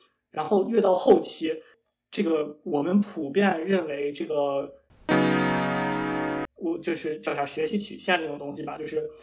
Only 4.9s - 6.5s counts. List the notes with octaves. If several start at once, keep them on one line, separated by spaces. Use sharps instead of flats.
C#3 F#3 B3 D#4